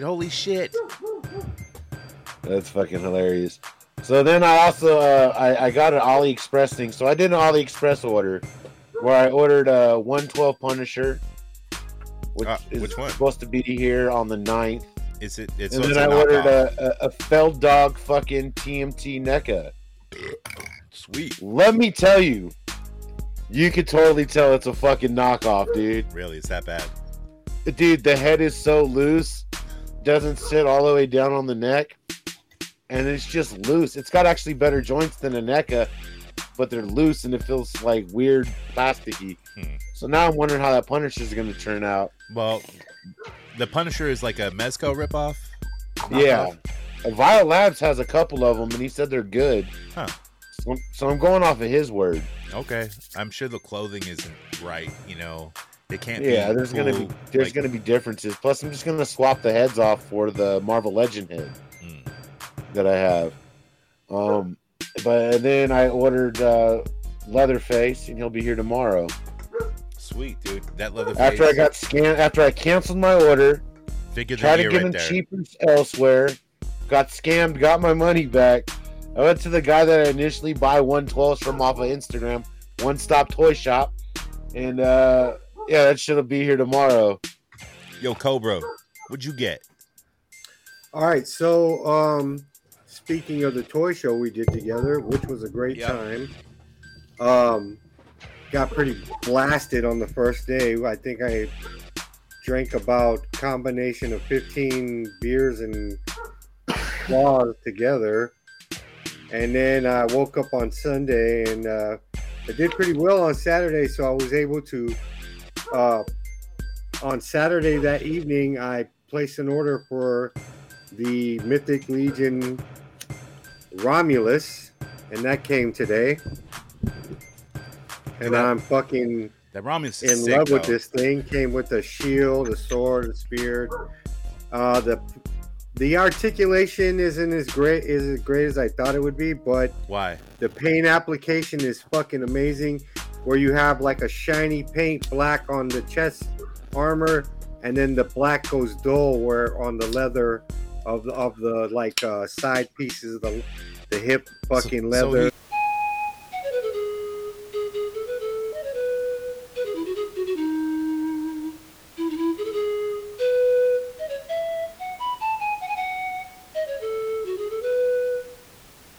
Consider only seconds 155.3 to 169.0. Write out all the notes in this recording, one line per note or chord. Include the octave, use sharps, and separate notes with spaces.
G#5
F#5
C#5
B4
A4
G#4
G#4
G#4
A4
B4
A4
D#5
C#5
B4
B4
G#4
E4
F#4
G#4
F#4
F#4
D#4
E4
D#4
E4
G#4
A4
G#4
B4
D#5
C#5
E5
F#5
B5
A5
G#5
F#5
G#5
F#5
D#5
C#5
A4
F#4
G#4
A4
B4